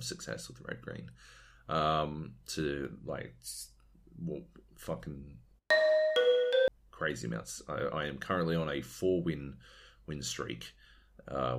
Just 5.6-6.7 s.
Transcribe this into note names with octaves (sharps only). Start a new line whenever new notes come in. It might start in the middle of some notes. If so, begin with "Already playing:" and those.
D#5
B4
C5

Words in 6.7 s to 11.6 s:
crazy amounts. I, I, am currently on a four win win streak uh,